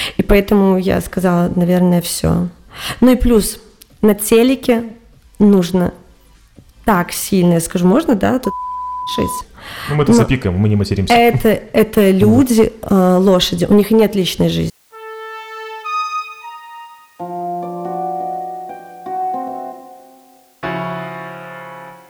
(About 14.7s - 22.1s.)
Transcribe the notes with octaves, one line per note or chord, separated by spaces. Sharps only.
A4
D#6
A#5
F3
D5
F#4
D#5
G5
F#4
C4
E5
C#3 F3 C#4 E4 F#4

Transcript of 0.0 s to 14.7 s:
И поэтому я сказала, наверное, все. Ну и плюс, на телеке нужно так сильно, я скажу, можно, да, тут шесть. Ну, мы тут Но запикаем, мы не материмся. Это, это люди, э, лошади, у них нет личной жизни.